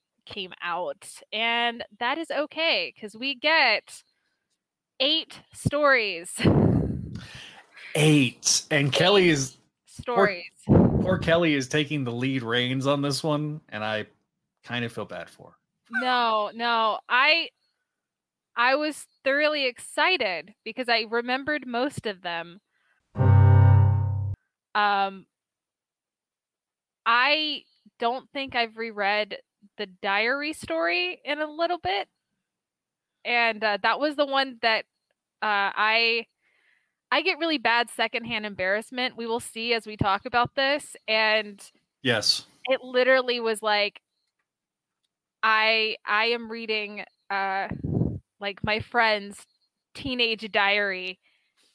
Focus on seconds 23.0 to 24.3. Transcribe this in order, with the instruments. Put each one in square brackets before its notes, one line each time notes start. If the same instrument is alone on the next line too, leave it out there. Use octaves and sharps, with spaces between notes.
[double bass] G2 C3